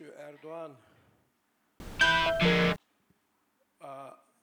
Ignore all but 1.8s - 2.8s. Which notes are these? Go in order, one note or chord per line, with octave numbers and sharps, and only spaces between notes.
E4 B4 G6
E5
D3 F3 G#3 A#4